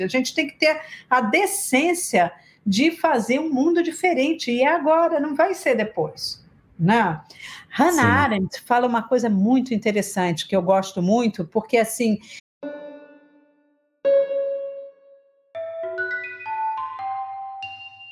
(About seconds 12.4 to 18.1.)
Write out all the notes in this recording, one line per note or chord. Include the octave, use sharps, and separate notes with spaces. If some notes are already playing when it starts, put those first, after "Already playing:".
D4
C#5
E5
F#4
F#6
B6
D#7
A5
C6
G5
F7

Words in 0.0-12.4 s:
A gente tem que ter a decência de fazer um mundo diferente. E é agora, não vai ser depois. Né? Hannah Sim. Arendt fala uma coisa muito interessante que eu gosto muito, porque assim